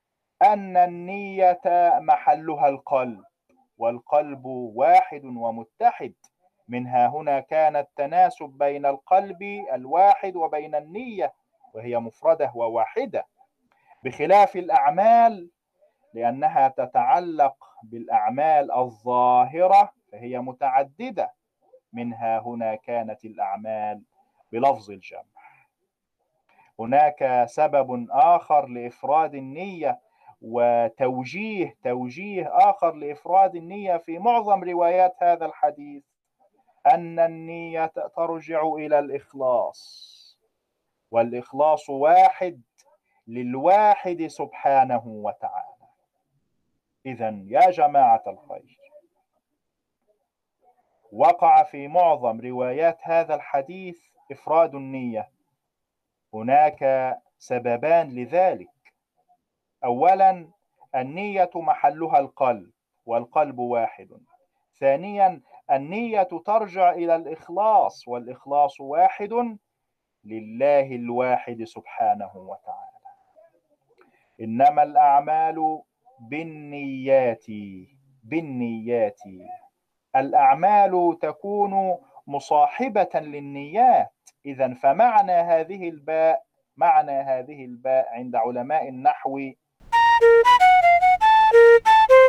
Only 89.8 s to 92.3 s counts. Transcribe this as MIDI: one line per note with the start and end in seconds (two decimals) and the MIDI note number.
89.93 90.17 82
90.21 90.41 70
90.44 90.56 83
90.60 90.80 78
90.82 90.99 77
91.01 91.14 78
91.21 91.52 81
91.53 91.76 70
91.85 92.04 81
92.09 92.26 72